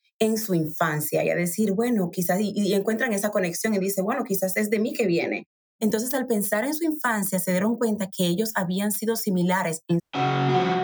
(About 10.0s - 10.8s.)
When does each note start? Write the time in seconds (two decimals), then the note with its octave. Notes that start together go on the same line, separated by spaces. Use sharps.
10.15 C#3 F#4
10.49 F3 F#4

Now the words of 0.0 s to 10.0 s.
en su infancia y a decir, bueno, quizás, y, encuentran esa conexión y dicen, bueno, quizás es de mí que viene. Entonces, al pensar en su infancia, se dieron cuenta que ellos habían sido similares en